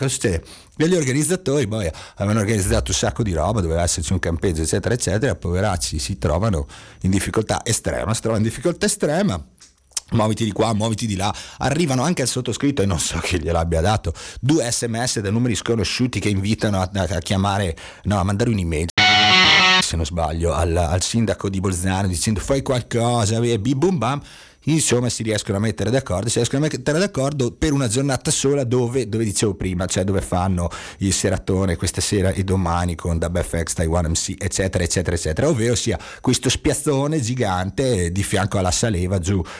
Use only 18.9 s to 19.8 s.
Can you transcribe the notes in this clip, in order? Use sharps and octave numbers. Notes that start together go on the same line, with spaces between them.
G#2 F#5
F#3
D#3 G3
F#3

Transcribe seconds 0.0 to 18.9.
Cosa succede? E gli organizzatori poi avevano organizzato un sacco di roba, doveva esserci un campeggio, eccetera, eccetera. Poveracci si trovano in difficoltà estrema, si trovano in difficoltà estrema. Muoviti di qua, muoviti di là, arrivano anche al sottoscritto e non so chi gliel'abbia dato, due sms da numeri sconosciuti che invitano a, a, chiamare, no, a mandare un'email